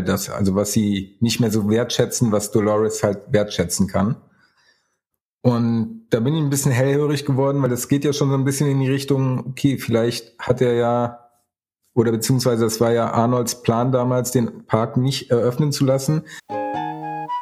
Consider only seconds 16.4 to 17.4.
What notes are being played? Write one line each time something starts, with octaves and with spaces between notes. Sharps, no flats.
D4 G#4 C5 G#5
D#3 F#5 A5
G#5
B5